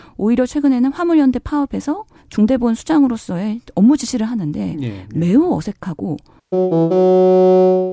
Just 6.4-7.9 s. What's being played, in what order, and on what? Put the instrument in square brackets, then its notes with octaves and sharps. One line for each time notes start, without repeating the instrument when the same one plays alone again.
[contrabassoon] F#3
E3
F#3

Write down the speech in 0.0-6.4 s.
오히려 최근에는 화물연대 파업에서 중대본 수장으로서의 업무 지시를 하는데 네, 네. 매우 어색하고